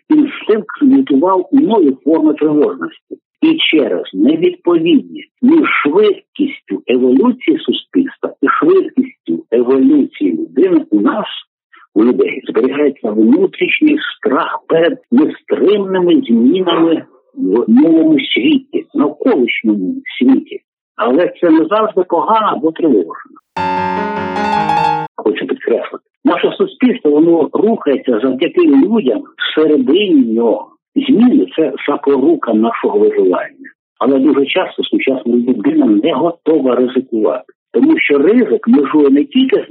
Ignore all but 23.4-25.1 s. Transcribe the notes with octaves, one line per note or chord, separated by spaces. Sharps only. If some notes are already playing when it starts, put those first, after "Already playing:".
F#2 A5
F#2
G#3
F#2
G#3 G#5
A5
G#5
D#3 A5
G#5
D#3 A5
G#5